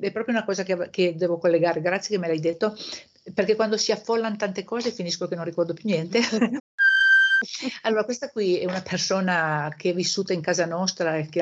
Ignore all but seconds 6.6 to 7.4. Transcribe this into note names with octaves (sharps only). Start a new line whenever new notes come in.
G6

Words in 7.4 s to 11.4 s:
allora, questa qui è una persona che è vissuta in casa nostra e che